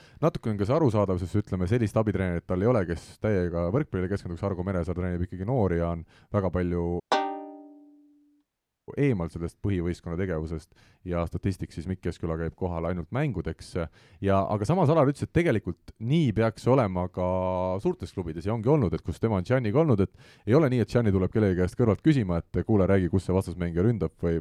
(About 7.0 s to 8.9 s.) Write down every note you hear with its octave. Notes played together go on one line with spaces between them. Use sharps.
D4 D#4 G4